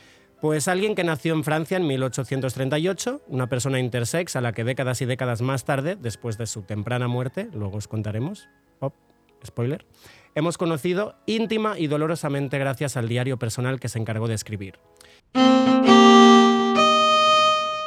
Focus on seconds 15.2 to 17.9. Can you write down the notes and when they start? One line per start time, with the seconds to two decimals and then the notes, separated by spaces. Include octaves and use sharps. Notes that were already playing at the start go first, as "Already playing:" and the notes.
15.35 A#3 C4
15.84 A#3 G4
16.76 D#5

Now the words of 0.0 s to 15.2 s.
Pues alguien que nació en Francia en 1838, una persona intersex a la que décadas y décadas más tarde, después de su temprana muerte, luego os contaremos, spoiler, hemos conocido íntima y dolorosamente gracias al diario personal que se encargó de escribir.